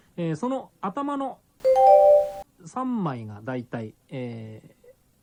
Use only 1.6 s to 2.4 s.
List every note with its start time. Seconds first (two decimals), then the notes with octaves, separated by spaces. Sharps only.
1.65 C5
1.76 G5
1.87 D5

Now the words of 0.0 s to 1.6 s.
えー、その頭の